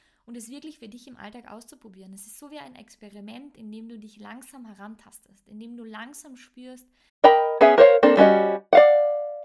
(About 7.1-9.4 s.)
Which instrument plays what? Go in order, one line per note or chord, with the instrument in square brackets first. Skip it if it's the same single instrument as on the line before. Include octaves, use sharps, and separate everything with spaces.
[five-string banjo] A#4 D#5 G5 A#5 B5
B3 C#4 G#4 E5 G#5
A#4 C5 C#5 F5
A#3 C4 D4 A4
G3 C#4 F#4 D#5
D5 F5 F#5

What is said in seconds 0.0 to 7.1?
und es wirklich für dich im Alltag auszuprobieren. Es ist so wie ein Experiment, in dem du dich langsam herantastest, in dem du langsam spürst,